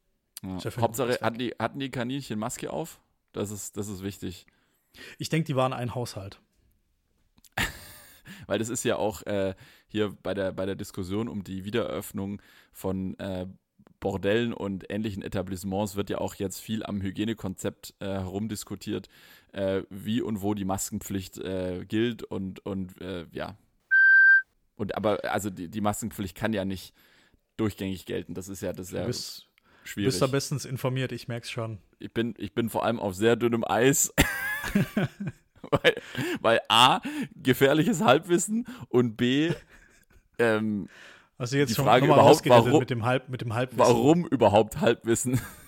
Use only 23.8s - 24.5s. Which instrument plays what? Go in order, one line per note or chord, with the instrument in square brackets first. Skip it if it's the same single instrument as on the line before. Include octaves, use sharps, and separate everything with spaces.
[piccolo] G6